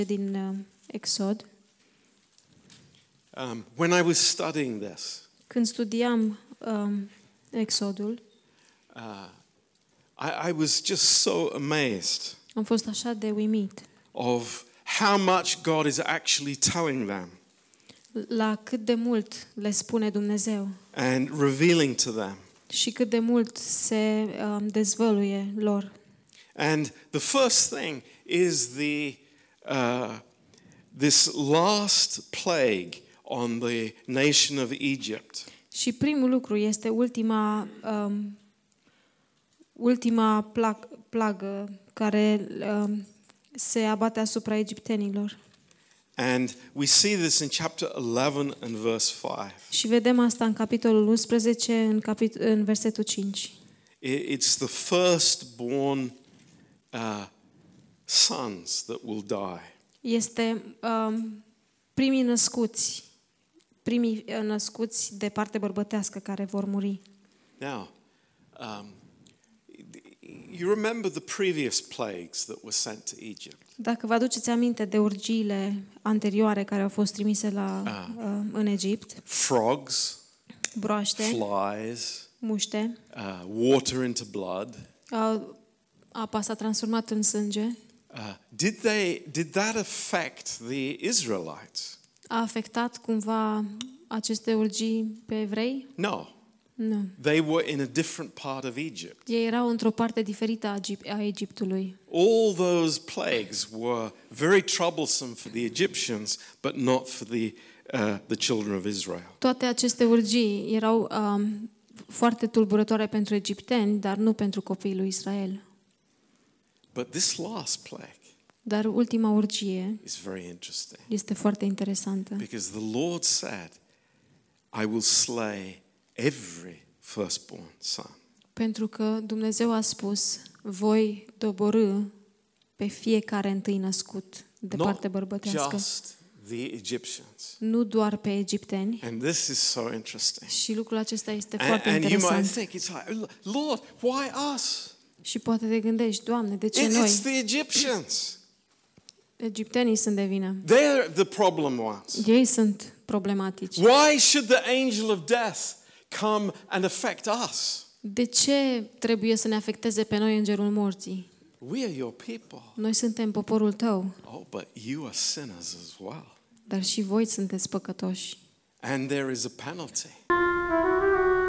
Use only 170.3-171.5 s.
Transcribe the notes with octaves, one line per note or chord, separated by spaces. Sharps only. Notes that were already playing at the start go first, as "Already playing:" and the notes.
Already playing: F4
E4
F#4
G4
F#4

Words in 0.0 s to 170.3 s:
din uh, Exod. Um, when I was studying this, Când studiam um, Exodul, uh, I, I was just so amazed am fost așa de uimit of how much God is actually telling them la cât de mult le spune Dumnezeu and revealing to them. și cât de mult se um, dezvăluie lor. And the first thing is the uh, this last plague on the nation of Egypt. Și primul lucru este ultima, um, ultima plag, plagă care um, se abate asupra egiptenilor. And we see this in chapter 11 and verse 5. Și vedem asta în capitolul 11, în, capit- în versetul 5. I- It's the firstborn uh, sons that will die. Este um, primii născuți, primii uh, născuți de parte bărbătească care vor muri. Now, um, you remember the previous plagues that were sent to Egypt. Dacă vă aduceți aminte de urgiile anterioare care au fost trimise la, uh, în Egipt, Frogs, broaște, flies, muște, uh, water into blood. uh, apa s-a transformat în sânge, Uh, did they? Did that affect the Israelites? A afectat cumva aceste urgii pe evrei? No, Nu. they were in a different part of Egypt. Ei erau într-o parte diferită a, Egip- a Egiptului. All those plagues were very troublesome for the Egyptians, but not for the uh, the children of Israel. Toate aceste urgii erau um, foarte tulburătoare pentru egipteni, dar nu pentru copiii lui Israel. But this last plague Dar ultima urgie is very interesting este foarte interesantă, because the Lord said, "I will slay every firstborn son." pentru că Dumnezeu a spus, voi doborâ pe fiecare întâi născut de Not parte bărbătească, just the Egyptians. nu doar pe egipteni. And this is so interesting. Și lucrul acesta este And, foarte and you might interesant. think it's like, Lord, why us? Și poate te gândești, Doamne, de ce It- noi? It's the Egyptians. Egiptenii sunt de vină. They're the problem ones. Ei sunt problematici. Why should the angel of death come and affect us? De ce trebuie să ne afecteze pe noi îngerul morții? We are your people. Noi suntem poporul tău, Oh, but you are sinners as well. dar și voi sunteți păcătoși. And there is a penalty.